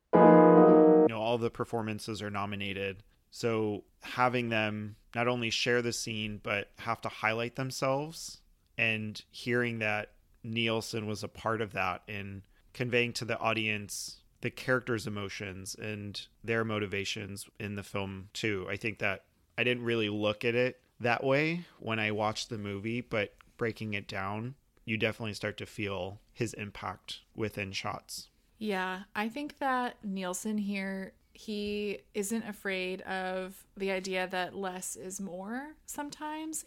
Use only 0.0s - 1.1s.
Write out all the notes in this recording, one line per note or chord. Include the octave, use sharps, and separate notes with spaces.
F3 A#3 D#4 G#4 B4
F#3 A#3 D#4